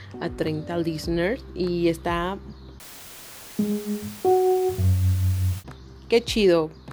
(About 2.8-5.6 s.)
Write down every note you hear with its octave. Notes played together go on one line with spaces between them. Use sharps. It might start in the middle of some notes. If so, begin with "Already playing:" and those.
G#3
F#4
F#2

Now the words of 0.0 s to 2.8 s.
a 30 listeners y está,